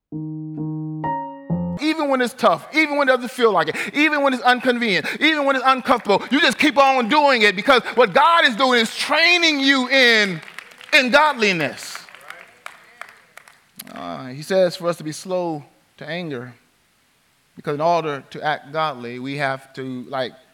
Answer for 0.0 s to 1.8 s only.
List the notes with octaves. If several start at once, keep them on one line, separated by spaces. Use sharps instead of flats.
D#3
D#3
C#4 A#5
F2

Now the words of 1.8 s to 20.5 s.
even when it's tough, even when it doesn't feel like it, even when it's inconvenient, even when it's uncomfortable, you just keep on doing it because what God is doing is training you in, in godliness. Uh, he says for us to be slow to anger because in order to act godly, we have to, like